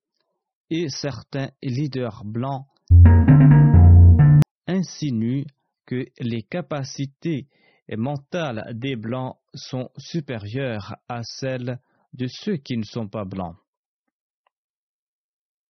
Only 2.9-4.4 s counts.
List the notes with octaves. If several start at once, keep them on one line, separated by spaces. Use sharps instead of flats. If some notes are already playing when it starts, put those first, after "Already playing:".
Already playing: F2
A#3
D3 C4
C4
A#3
F2
D3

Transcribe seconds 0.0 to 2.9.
Et certains leaders blancs